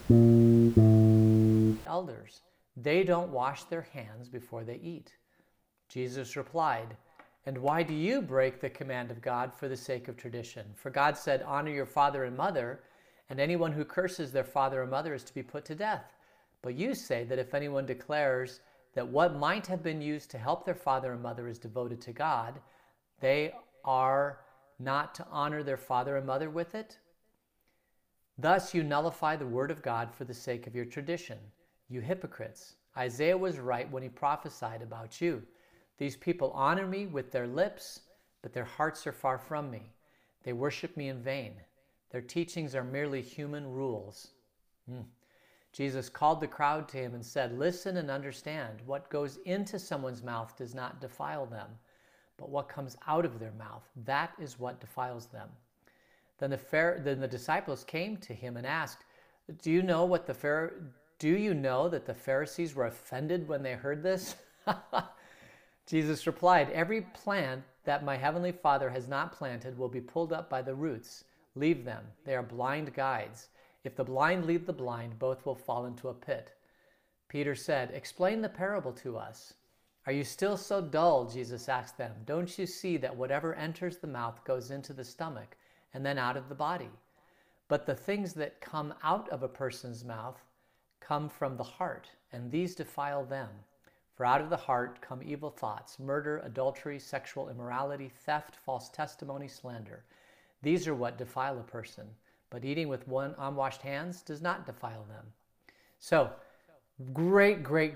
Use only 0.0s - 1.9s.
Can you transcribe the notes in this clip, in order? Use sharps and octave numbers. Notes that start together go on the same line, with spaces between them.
A#2
A2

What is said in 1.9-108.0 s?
elders? They don't wash their hands before they eat. Jesus replied, And why do you break the command of God for the sake of tradition? For God said, Honor your father and mother, and anyone who curses their father or mother is to be put to death. But you say that if anyone declares, that what might have been used to help their father and mother is devoted to God, they are not to honor their father and mother with it? Thus you nullify the word of God for the sake of your tradition. You hypocrites! Isaiah was right when he prophesied about you. These people honor me with their lips, but their hearts are far from me. They worship me in vain. Their teachings are merely human rules. Mm. Jesus called the crowd to him and said, Listen and understand. What goes into someone's mouth does not defile them, but what comes out of their mouth, that is what defiles them. Then the, then the disciples came to him and asked, Do you know what the Phar- do you know that the Pharisees were offended when they heard this? Jesus replied, Every plant that my heavenly Father has not planted will be pulled up by the roots. Leave them. They are blind guides. If the blind lead the blind, both will fall into a pit. Peter said, Explain the parable to us. Are you still so dull? Jesus asked them. Don't you see that whatever enters the mouth goes into the stomach and then out of the body? But the things that come out of a person's mouth come from the heart, and these defile them. For out of the heart come evil thoughts, murder, adultery, sexual immorality, theft, false testimony, slander. These are what defile a person but eating with one unwashed hands does not defile them. So, great, great,